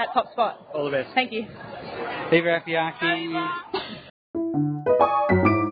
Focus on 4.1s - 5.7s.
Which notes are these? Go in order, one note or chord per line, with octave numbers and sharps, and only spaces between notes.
E4
D3
B4 D#5
D5 G#5 C#6 D#6
F#2 B6
G#2 E4 D6 D7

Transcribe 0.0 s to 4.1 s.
that top spot. All the best. Thank you. Eva Afeaki,